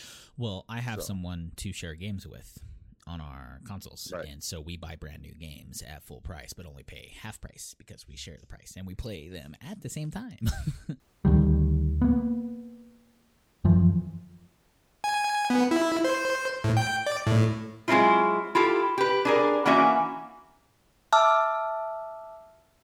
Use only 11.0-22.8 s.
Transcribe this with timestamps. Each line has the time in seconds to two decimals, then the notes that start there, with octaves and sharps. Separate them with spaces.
11.25 D2 D#3 G3
12.02 A#3 B3
13.65 F#2 E3 F3
15.04 G#5
15.50 B3
15.71 E4
16.04 C5
16.64 A2
16.77 G5
17.06 D5
17.27 A2
17.88 F#3 G#3 A#3 C4 E4 F4
18.55 E4 F4 G4 A4
18.98 G4 B4
19.25 D4 G#4 A#4
19.66 E3 A#3 C#4 F#4 E5
21.12 E5 A5 D6 E6 F6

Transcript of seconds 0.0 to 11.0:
Well, I have So- someone to share games with on our consoles, Right. and so we buy brand new games at full price, but only pay half price because we share the price and we play them at the same time.